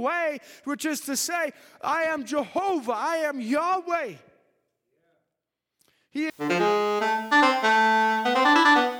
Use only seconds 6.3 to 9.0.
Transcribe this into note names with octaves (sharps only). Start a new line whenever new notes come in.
D3
F3
G#3
A3
D4
C4
A3
B3
C4
D4
E4
D4
B3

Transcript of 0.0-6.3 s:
way, which is to say, I am Jehovah, I am Yahweh. He